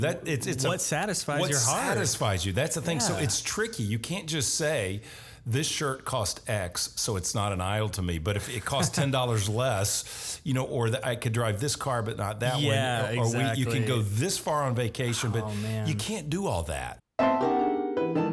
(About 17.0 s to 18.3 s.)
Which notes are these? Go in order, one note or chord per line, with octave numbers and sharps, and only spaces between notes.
A3 B3 C4 E5 A5 C6
B3 C#4 D#4 G4 A#4 F#5
D4 G#4
E3 E4 B4
D#3 F3 G#3 E4 A4 D5 A5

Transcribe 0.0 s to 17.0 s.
That it's it's what satisfies what your heart. satisfies you. That's the thing. So it's tricky. You can't just say this shirt cost X, so it's not an idol to me. But if it costs ten dollars less, you know, or that I could drive this car but not that Yeah, one, or exactly. we, you can go this far on vacation, but Oh, man. you can't do all that.